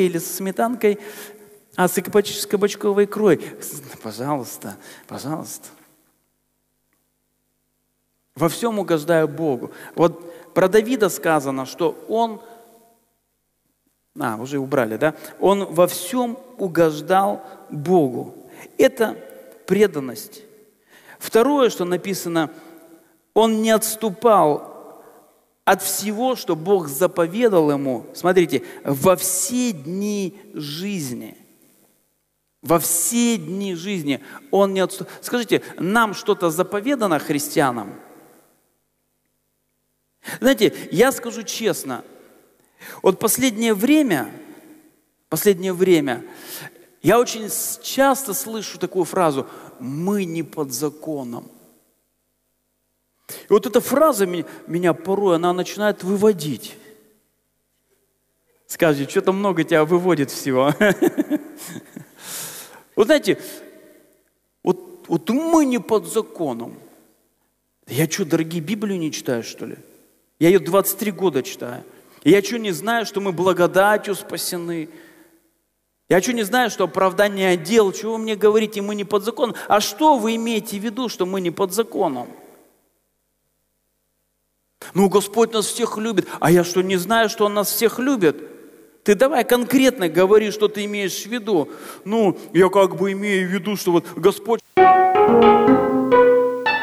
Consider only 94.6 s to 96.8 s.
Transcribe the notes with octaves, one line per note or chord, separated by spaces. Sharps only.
F#4
G#4
A#3
G#4
C4
B4
A5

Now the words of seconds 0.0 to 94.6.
или с сметанкой, а с кабачковой икрой. Пожалуйста, пожалуйста. Во всем угождаю Богу. Вот про Давида сказано, что он, а, уже убрали, да? Он во всем угождал Богу. Это преданность. Второе, что написано, он не отступал от всего, что Бог заповедал ему, смотрите, во все дни жизни. Во все дни жизни он не отступал. Скажите, нам что-то заповедано христианам– знаете, я скажу честно, вот последнее время, последнее время, я очень часто слышу такую фразу «мы не под законом». И вот эта фраза меня, порой, она начинает выводить. Скажите, что-то много тебя выводит всего. Вот знаете, вот, вот мы не под законом. Я что, дорогие, Библию не читаю, что ли? Я ее 23 года читаю. И я что не знаю, что мы благодатью спасены. Я что не знаю, что оправдание дел, чего вы мне говорите, мы не под законом. А что вы имеете в виду, что мы не под законом? Ну, Господь нас всех любит. А я что, не знаю, что Он нас всех любит? Ты давай конкретно говори, что ты имеешь в виду. Ну, я как бы имею в виду, что вот Господь